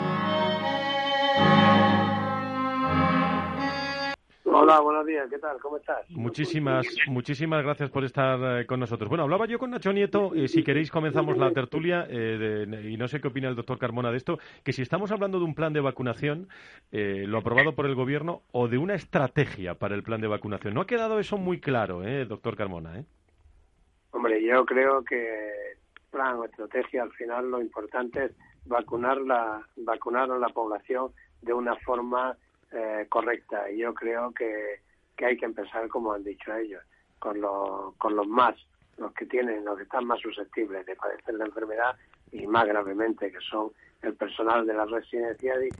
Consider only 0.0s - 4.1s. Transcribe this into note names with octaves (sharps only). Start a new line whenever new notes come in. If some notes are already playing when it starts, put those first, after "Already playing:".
Already playing: G#2 D#3 F#3 C#4
D#4
C#4
G#2 D#3 F#3
C4
F2 D#3 G#3
C#4